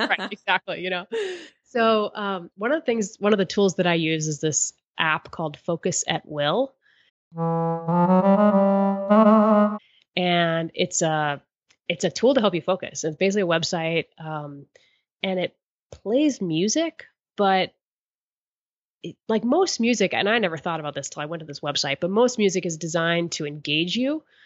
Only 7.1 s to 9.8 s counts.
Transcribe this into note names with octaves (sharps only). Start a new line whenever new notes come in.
E3
E3
F3
F#3
G3
G#3
G3
G#3
A3
G#3
A3
G#3
A3
G#3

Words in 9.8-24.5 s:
and it's a it's a tool to help you focus. It's basically a website, um, and it plays music, but it, like most music, and I never thought about this till I went to this website, but most music is designed to engage you.